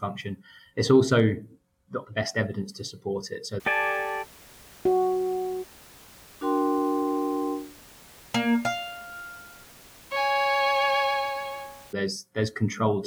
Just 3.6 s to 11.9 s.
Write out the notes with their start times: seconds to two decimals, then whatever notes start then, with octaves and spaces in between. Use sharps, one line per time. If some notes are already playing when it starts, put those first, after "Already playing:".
3.66 G4 A4 D5 G#5 A5
4.85 F#4
6.41 D4 F#4 A#4 G5 C6
8.34 A#3
8.65 F5
10.11 C#5 G#5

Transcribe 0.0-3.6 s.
function? It's also got the best evidence to support it. So